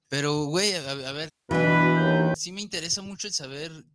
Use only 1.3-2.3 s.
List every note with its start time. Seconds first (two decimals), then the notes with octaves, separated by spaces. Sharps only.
1.51 B2 E3 D4 B4
1.97 D#2 G6